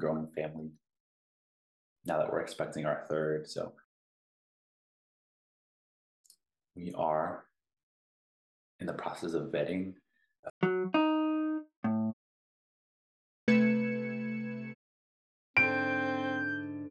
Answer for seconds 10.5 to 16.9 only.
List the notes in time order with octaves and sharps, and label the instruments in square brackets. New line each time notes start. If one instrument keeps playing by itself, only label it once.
[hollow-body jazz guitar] F#3
D#4
A2
[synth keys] C3 A3 B4 G#6 C#7 E7
[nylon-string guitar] G#2 D3 [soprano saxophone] C4 [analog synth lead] G6 [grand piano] D7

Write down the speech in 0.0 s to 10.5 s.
growing family now that we're expecting our third. So we are in the process of vetting a